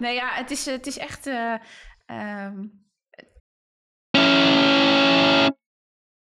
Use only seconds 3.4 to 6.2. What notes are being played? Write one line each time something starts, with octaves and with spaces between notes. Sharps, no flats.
C#4 E4